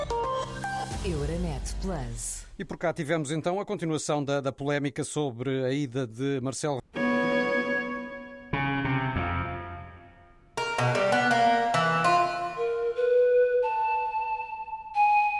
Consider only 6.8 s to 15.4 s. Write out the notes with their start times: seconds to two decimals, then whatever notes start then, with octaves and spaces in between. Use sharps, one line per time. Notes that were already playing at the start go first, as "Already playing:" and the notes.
6.95 B3 C#5
8.53 C#3
8.85 C3
9.16 F2
10.57 A#4
10.78 B2
10.95 G3
11.12 B3
11.31 A#3
11.74 E3
12.04 F4
12.57 A#4
12.96 B4
13.63 A5
14.95 G#5